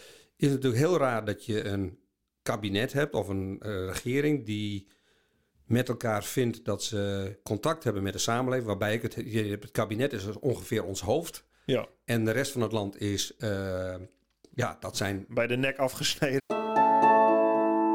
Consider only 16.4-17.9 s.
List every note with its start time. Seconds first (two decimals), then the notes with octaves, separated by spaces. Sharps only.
16.50 A3 E5
16.76 C#4 A5
17.02 A3 A5
17.28 E4
17.54 A3